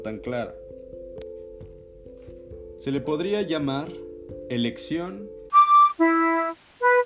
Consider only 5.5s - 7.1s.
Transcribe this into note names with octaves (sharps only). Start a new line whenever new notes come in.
D6
E4
B4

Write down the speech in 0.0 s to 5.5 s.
tan clara. Se le podría llamar elección